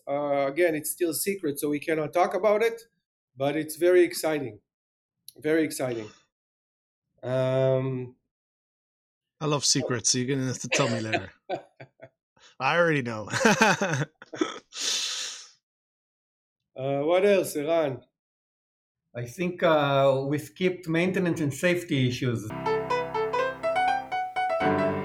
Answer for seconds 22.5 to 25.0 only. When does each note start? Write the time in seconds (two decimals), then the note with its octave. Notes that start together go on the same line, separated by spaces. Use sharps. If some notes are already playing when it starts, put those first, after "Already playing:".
Already playing: C2 C3 E3 G3
22.66 A4
22.90 B4
23.14 A4
23.33 B4
23.39 C5
23.63 E5
23.76 F#5
23.88 G5
24.12 F#5
24.36 F#5
24.50 E5
24.60 G1 F#2 D3 G3 F#5
24.78 E5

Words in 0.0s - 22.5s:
Uh, again, it's still secret, so we cannot talk about it, but it's very exciting. Very exciting. Um, I love secrets. you're gonna have to tell me later. I already know. Uh, what else, Eran? I think uh, we skipped maintenance and safety issues.